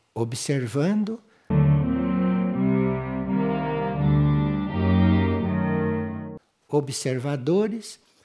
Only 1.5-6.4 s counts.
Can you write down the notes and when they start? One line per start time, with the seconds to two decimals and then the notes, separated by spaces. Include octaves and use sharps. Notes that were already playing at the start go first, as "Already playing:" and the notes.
Already playing: D#2 D3 F#3 A3
1.85 A#2 F#3 C4
2.56 C2 C3 G3
3.28 C2 C3 D#3 G3 A#3
3.99 D2 D3 G3 D4
4.70 F#2 F#3 A#3 D#4 G4
5.43 F#2 D#3 A3